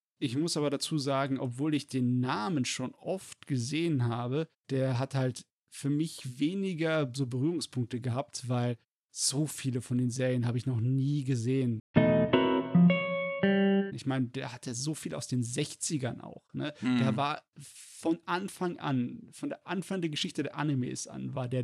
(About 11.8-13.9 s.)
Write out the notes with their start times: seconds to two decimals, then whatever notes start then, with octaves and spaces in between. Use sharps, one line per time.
11.96 E2 B2 A3 D#4 D#5
12.33 C4 E4 F#4 A#4 B4 C#5
12.75 F3
12.90 C#5
13.43 G3